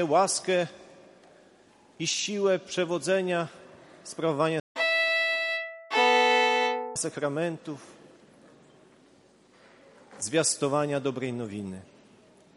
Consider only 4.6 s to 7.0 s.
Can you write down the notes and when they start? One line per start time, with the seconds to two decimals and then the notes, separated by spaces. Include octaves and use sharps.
4.76 E5
5.91 B3 A4